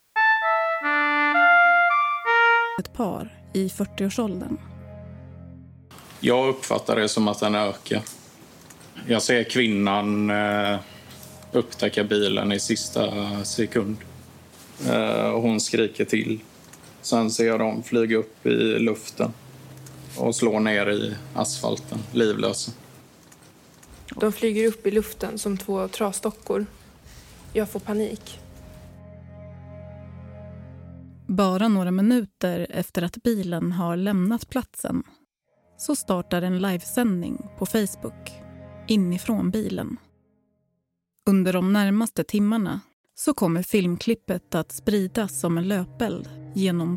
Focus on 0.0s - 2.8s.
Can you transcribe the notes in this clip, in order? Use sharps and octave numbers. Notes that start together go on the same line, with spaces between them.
A5
E5
D4
F5
D6
A#4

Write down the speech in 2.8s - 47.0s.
ett par i 40-årsåldern. Jag uppfattar det som att den ökar. Jag ser kvinnan eh, upptäcka bilen i sista sekund. Eh, hon skriker till. Sen ser jag dem flyga upp i luften och slå ner i asfalten, livlösa. De flyger upp i luften som två trasdockor. Jag får panik. Bara några minuter efter att bilen har lämnat platsen så startar en livesändning på Facebook inifrån bilen. Under de närmaste timmarna så kommer filmklippet att spridas som en löpeld genom